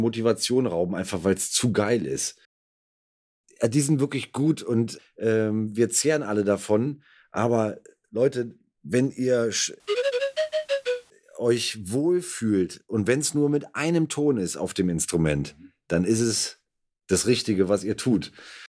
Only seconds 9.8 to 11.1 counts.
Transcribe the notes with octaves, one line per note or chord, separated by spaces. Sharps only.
G#4
B4
C#5
B4
C#5
D#5
D#5
C#5
B4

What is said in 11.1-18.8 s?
euch wohlfühlt und wenn es nur mit einem Ton ist auf dem Instrument, dann ist es das Richtige, was ihr tut.